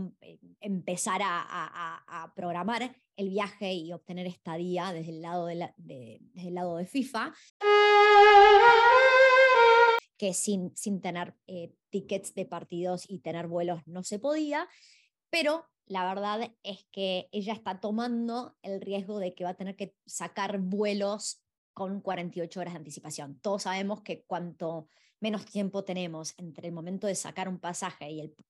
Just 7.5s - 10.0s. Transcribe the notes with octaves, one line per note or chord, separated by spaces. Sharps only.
G#4
A#4
C5
A#4